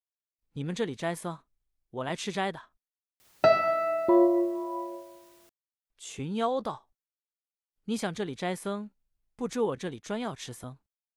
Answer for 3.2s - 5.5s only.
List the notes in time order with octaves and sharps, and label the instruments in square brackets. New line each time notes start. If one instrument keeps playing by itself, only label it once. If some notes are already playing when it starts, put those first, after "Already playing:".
[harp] E5
[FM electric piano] F4 C#5 B5